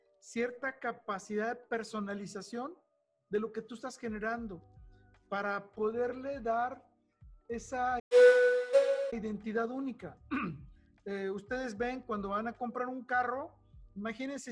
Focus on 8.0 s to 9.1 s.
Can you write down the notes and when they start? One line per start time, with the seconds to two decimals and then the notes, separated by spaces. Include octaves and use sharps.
8.13 B4
8.73 C#5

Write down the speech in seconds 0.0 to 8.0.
cierta capacidad de personalización de lo que tú estás generando para poderle dar esa